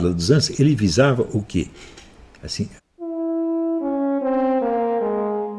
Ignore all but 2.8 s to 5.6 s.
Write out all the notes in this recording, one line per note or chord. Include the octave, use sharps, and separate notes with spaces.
E4
C#4
C4
A#3
G#3